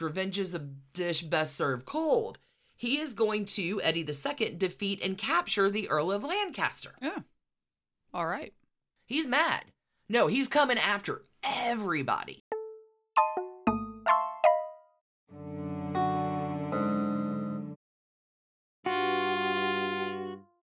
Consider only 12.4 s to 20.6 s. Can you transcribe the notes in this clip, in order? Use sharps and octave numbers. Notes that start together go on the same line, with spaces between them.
A4
D#5 A5 C6 D#7
F#4
G#1 A3 A#3 D#6
E5 F5 A5 C6 C#6 E6
D#5 F5 B5
F#2 D3
F#4
G#2
G2 F4 F#4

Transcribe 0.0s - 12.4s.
Revenge is a dish best served cold. He is going to Eddie II defeat and capture the Earl of Lancaster. yeah. All right. He's mad. No, he's coming after everybody.